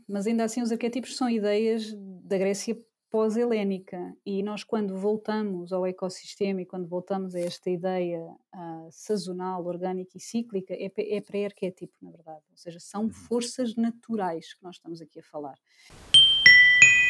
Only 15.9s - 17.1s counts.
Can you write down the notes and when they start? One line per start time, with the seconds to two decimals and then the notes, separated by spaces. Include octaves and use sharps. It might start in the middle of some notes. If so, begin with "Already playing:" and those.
16.14 G7
16.46 B6
16.82 D#7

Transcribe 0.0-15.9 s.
Mas ainda assim os arquétipos são ideias da Grécia pós-helénica e nós quando voltamos ao ecossistema e quando voltamos a esta ideia uh, sazonal, orgânica e cíclica, é, é pré-arquétipo, na verdade. Ou seja, são uhum. forças naturais que nós estamos aqui a falar.